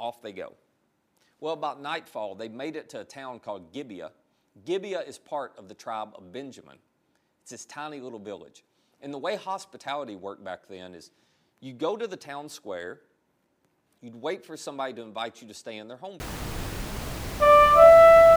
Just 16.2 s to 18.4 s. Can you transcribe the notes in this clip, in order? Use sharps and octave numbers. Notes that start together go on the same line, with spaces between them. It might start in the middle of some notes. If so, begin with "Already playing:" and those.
D5
E5